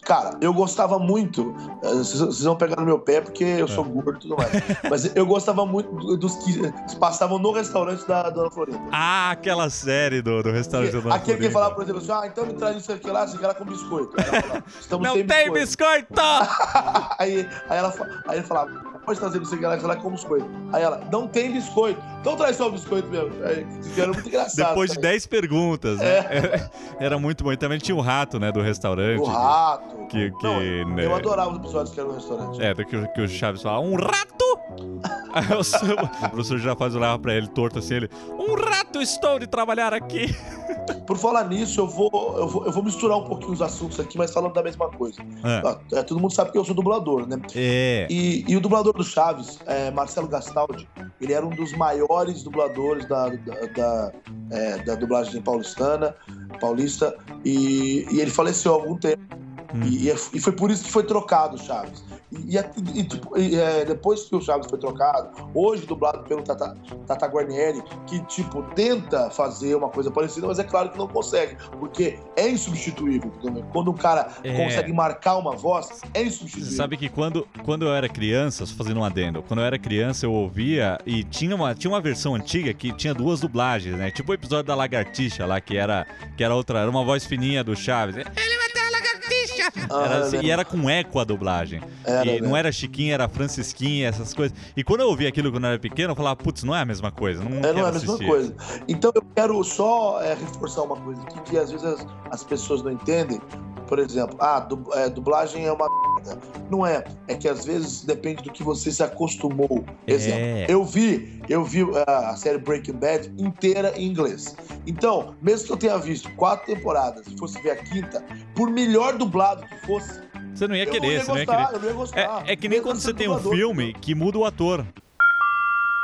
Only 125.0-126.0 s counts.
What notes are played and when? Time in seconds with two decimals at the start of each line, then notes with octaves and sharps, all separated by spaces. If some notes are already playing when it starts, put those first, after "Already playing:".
125.20 F6
125.31 F6
125.41 D6